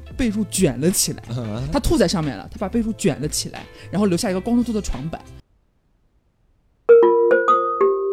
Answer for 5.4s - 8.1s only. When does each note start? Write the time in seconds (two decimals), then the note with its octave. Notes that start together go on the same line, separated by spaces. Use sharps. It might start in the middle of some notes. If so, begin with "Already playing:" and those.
6.89 A#4
7.03 F4
7.31 C5
7.48 D#6
7.81 G4